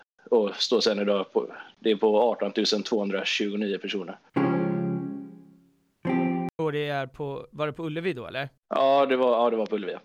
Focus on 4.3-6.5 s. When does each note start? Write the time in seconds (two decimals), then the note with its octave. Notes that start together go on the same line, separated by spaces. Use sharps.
4.36 C#3 F3 G#3 C#4 G4
6.05 F3 C4 G4